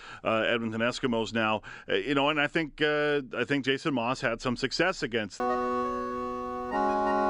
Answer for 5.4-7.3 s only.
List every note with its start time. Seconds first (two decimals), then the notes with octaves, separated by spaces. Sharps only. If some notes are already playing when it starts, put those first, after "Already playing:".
Already playing: B3 F#4
5.49 D#5
5.84 C#5
6.71 G#3 C#4 F#4 A#5
6.88 G#5
7.06 A#5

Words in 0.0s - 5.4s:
uh Edmonton Eskimos now. Uh, you know, and I think uh, I think Jason Maas had some success against